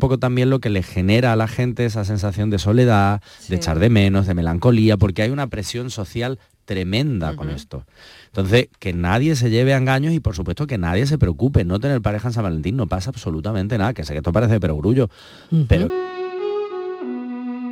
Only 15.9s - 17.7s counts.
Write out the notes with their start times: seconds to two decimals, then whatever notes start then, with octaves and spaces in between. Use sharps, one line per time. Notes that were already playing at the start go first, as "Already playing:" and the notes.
Already playing: F#4
16.41 G#4
16.73 F#4
17.04 B3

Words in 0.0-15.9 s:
poco también lo que le genera a la gente esa sensación de soledad, de echar de menos, de melancolía, porque hay una presión social tremenda con esto. Entonces, que nadie se lleve a engaños y por supuesto que nadie se preocupe. No tener pareja en San Valentín no pasa absolutamente nada, que sé que esto parece de perogrullo, pero